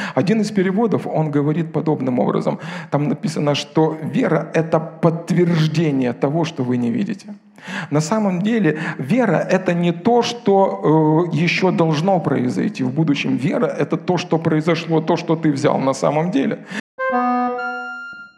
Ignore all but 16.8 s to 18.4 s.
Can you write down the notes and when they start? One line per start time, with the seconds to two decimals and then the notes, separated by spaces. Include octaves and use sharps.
16.99 C5
17.12 B3
17.58 F6